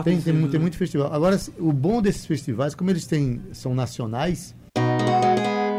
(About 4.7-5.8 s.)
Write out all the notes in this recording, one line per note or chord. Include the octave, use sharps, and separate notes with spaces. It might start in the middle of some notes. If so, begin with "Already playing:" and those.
B2 D#4
G#3
F#4
G#3
G#4
B3